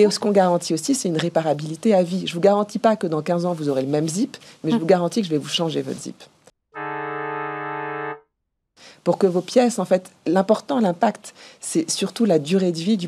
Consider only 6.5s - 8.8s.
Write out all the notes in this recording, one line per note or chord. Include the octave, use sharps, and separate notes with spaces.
D3 D#4 G#4 A4